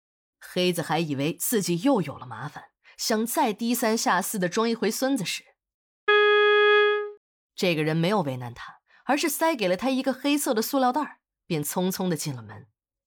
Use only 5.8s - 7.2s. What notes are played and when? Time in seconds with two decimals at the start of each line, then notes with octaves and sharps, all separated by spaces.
6.09 G#4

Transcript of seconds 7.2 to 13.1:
这个人没有为难他，而是塞给了他一个黑色的塑料袋，便匆匆的进了门。